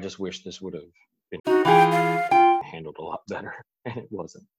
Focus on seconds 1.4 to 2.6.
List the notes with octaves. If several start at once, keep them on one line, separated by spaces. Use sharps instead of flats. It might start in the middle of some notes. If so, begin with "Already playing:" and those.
D#4 F#4
E3 F4 G#4 G5
F5
F4 G5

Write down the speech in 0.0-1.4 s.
just wish this would have been